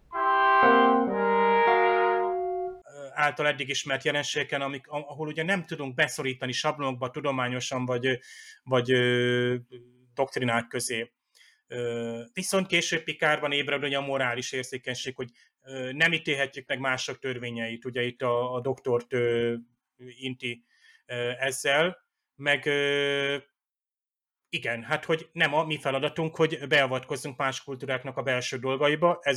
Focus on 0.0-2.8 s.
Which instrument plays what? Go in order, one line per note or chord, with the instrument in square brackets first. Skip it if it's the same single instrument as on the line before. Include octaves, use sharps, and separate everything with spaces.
[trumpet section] E4 G4 C6
[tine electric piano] A#3 C4 F#5
[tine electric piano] G3 [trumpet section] G#3 A#4
[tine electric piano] F#4 F5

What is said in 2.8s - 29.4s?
által eddig ismert jelenségeken, amik, ahol ugye nem tudunk beszorítani sablonokba tudományosan, vagy, vagy doktrinák közé. Viszont később Pikárban ébred a morális érzékenység, hogy nem ítélhetjük meg mások törvényeit, ugye itt a, a doktort inti ezzel, meg igen, hát hogy nem a mi feladatunk, hogy beavatkozzunk más kultúráknak a belső dolgaiba, ez